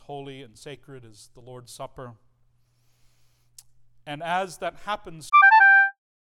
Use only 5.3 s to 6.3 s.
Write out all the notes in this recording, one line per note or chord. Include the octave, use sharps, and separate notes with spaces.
D6
G5
A5
G5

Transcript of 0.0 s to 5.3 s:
holy and sacred as the Lord's Supper. And as that happens